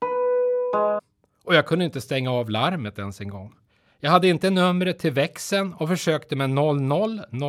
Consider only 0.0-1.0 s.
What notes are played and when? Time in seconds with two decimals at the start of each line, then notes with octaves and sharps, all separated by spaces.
0.02 B4
0.73 G#3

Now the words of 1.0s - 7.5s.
och jag kunde inte stänga av larmet ens en gång. Jag hade inte numret till växeln och försökte med 00,